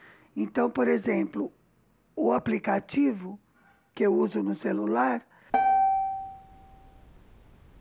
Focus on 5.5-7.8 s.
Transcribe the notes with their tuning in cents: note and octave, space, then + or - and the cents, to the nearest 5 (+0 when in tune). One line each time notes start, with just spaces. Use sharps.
G5 -20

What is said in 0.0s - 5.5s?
Então, por exemplo, o aplicativo que eu uso no celular